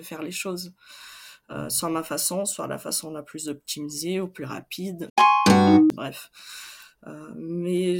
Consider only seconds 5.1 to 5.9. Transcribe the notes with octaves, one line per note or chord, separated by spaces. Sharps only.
G#5 C6 C#6
G2 F#4
D#4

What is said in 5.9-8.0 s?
bref. Euh, mais